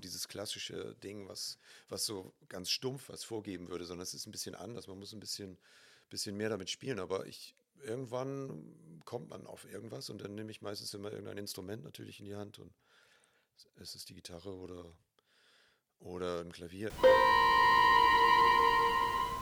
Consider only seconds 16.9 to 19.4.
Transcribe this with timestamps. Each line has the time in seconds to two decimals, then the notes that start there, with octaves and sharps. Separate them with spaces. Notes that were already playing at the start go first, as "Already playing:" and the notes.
17.03 A#4 C5 B5 C6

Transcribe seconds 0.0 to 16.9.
dieses klassische Ding, was, was so ganz stumpf was vorgeben würde, sondern es ist ein bisschen anders. Man muss ein bisschen, bisschen mehr damit spielen. Aber ich, irgendwann kommt man auf irgendwas und dann nehme ich meistens immer irgendein Instrument natürlich in die Hand und es ist die Gitarre oder oder ein Klavier,